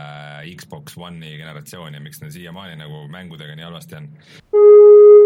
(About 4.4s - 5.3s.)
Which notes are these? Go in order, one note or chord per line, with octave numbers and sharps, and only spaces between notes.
G#4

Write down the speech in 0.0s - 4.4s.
Xbox One'i generatsiooni ja miks neil siiamaani nagu mängudega nii halvasti on.